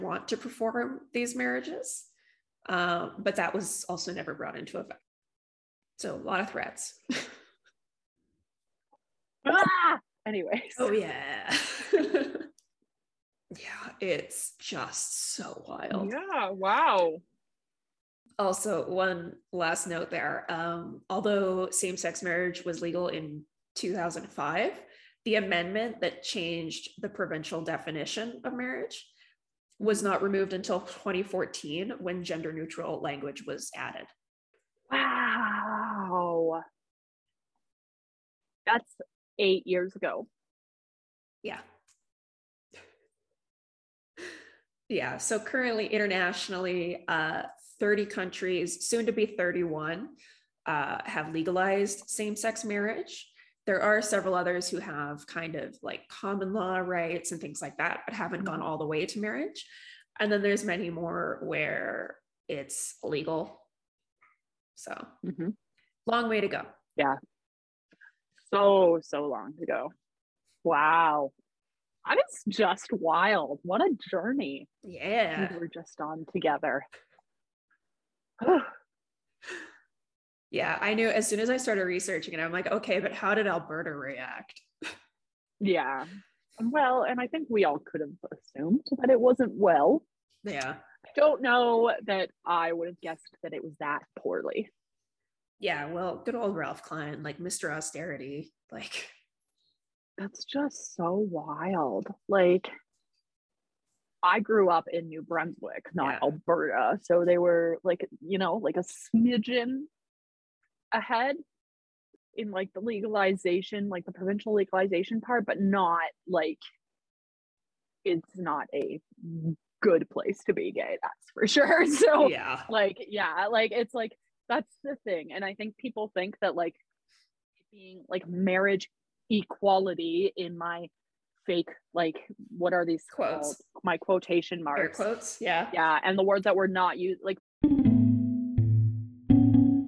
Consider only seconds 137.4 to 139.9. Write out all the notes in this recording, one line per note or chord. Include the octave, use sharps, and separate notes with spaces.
D4
C#4
C4
A2 A3 B3
A2
A2 B3 C#4
B3 C#4